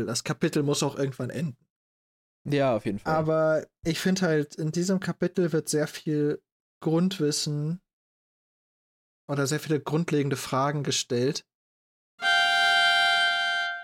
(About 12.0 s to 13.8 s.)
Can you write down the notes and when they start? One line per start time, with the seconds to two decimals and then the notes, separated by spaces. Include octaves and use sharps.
12.22 F5 G5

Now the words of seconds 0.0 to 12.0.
das Kapitel muss auch irgendwann enden. Ja, auf jeden Fall. Aber ich finde halt, in diesem Kapitel wird sehr viel Grundwissen oder sehr viele grundlegende Fragen gestellt,